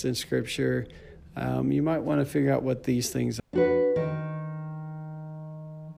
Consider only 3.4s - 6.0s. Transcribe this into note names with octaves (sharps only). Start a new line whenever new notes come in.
D4 F#4 B4
D#3